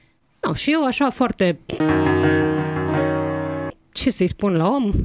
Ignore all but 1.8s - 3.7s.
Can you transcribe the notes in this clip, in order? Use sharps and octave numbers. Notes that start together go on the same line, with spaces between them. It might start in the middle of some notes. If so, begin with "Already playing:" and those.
Already playing: D#3 D#4
F#2
F#2
D#3
F#2
D#3
F#2
D#4
D#3 C#4